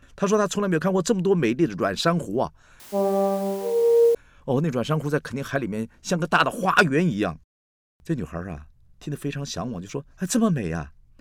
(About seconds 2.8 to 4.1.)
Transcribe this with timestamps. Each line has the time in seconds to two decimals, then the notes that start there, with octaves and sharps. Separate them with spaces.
2.94 G3
3.63 A#4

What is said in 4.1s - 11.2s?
哦，那软珊瑚在垦丁海里面像个大的花园一样。这女孩啊听得非常向往，就说：哎，这么美啊！